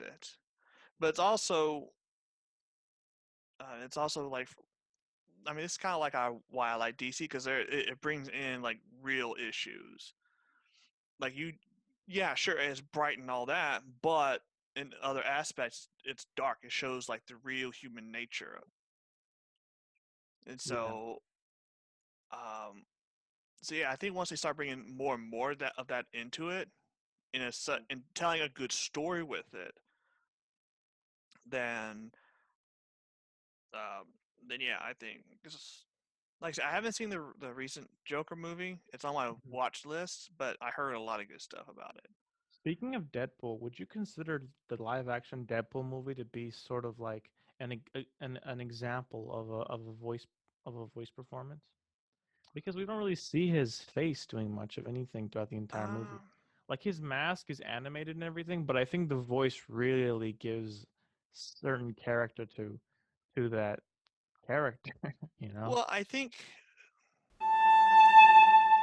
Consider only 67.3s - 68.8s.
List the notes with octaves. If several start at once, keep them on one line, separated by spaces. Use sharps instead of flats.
A5